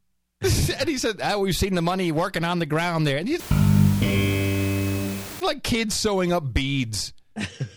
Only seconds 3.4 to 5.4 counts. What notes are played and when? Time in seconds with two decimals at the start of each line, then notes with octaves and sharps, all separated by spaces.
3.51 G1
4.02 G2